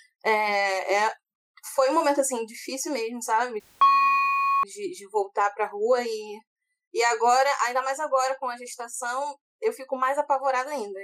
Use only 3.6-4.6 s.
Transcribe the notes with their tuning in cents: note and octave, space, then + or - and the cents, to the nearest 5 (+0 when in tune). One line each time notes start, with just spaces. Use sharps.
C#6 -10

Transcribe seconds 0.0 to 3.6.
É, é, foi um momento, assim, difícil mesmo, sabe?